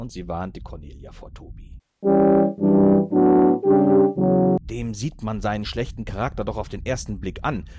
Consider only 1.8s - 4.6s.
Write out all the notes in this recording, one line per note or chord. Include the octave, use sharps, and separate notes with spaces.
E3 G3 C#4 G4
F#2 E3 G3 D4
A2 F#3 B3 D4 F#4
C#3 G3 D4 G4
E2 C#3 F#3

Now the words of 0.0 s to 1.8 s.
Und sie warnte Cornelia vor Tobi.